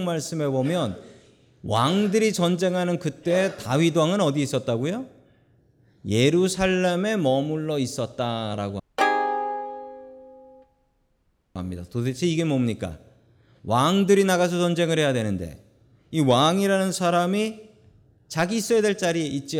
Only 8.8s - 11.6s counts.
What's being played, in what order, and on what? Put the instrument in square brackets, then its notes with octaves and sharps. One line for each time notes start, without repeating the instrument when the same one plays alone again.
[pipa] C4 D#4 G4 G#4